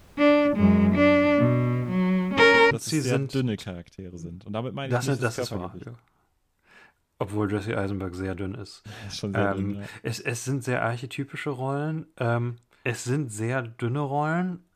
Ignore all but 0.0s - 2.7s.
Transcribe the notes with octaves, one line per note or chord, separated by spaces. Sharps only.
D4
F#2 G#3
D4
B2
F#3
C#4 A#4